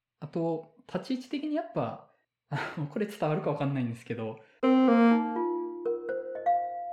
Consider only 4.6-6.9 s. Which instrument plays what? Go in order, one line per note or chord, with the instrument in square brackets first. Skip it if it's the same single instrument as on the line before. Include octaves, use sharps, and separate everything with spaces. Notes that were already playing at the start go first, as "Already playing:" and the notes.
[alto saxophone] C4 [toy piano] A#4
[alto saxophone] A#3 [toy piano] A#4
[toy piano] D#4
F4
A#4
C5
D#5
F5